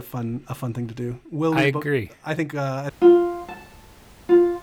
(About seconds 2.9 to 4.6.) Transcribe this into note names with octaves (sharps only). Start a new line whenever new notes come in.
F4
A5
F4